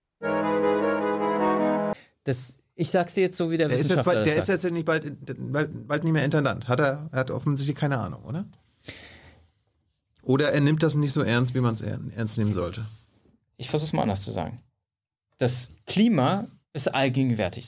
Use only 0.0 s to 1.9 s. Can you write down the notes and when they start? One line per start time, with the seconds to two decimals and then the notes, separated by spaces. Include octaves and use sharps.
0.23 G#2 E3 G#3 A#4 C#5
0.42 G#4 B4
0.62 G#4 B4
0.81 A#4 C#5
1.00 G#4 B4
1.19 E4 G#4
1.39 D#4 F#4
1.58 B3 D#4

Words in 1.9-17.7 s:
Das, ich sag's dir jetzt so, wie der, der Wissenschaftler ist jetzt bald, Der das ist jetzt nicht bald, bald, bald nicht mehr Intendant. Hat er, er hat offensichtlich keine Ahnung, oder? Oder er nimmt das nicht so ernst, wie man es ernst nehmen sollte. Ich versuch's mal anders zu sagen. Das Klima ist allgegenwärtig.